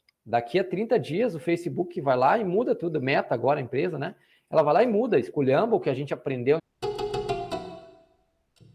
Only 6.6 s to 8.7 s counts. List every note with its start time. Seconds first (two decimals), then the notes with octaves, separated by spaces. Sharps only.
6.83 F#4 G#4
6.99 F#4 G#4
7.14 F#4 G#4
7.29 F4 G4
7.52 E4 F#4